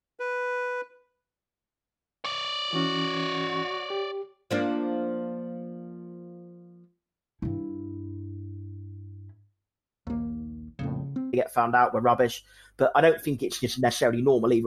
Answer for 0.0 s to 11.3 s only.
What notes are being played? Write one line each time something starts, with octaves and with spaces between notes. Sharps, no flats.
B4
C#5 D5
E3 C#4 F#4
G4
F3 A#3 D4
G2 E4
A#1 D#2 A#3
A#1 F2 A2 C#3
C4